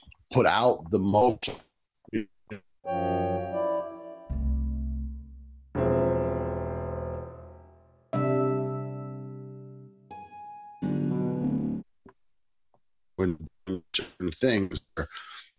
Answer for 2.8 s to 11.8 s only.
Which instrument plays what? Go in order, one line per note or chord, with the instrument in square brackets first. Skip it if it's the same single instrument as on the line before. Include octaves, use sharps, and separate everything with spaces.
[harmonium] F#2 F3 C#5 G5
E4 D5
[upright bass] C2 A3
[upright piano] E1 F3 C4 E5
[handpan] C3 G3 D4 E5
[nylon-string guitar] G#5
[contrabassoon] G1 [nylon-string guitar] G#2 D3 F#3
[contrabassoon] B2
D1